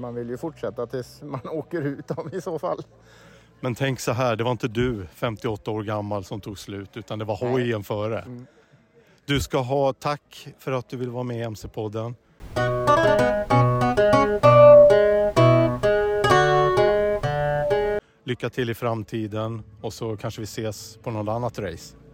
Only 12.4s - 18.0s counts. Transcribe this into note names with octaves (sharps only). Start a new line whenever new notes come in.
B2 F#4
D4
E4
G#3 D4
B3
B2 C#4
B3
G#3
C#4
B2 D4
G#3
B2 E4
G#3
G#4
D3 F#4
G#3
D3
G#3